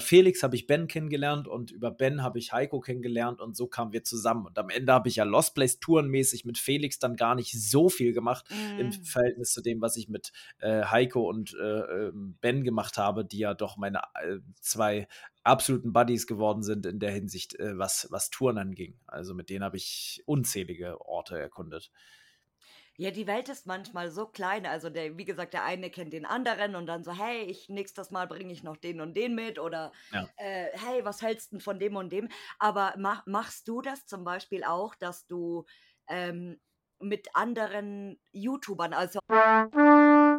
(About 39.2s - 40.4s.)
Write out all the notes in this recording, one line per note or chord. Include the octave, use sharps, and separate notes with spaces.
A3
D4